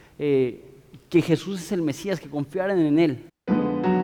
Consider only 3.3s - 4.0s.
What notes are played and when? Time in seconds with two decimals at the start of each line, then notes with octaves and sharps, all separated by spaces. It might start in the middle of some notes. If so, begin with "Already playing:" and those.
3.47 F2 D3 F3 G#3 B3 B4
3.84 F#3 F#4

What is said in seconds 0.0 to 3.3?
eh, que Jesús es el Mesías, que confiaran en Él.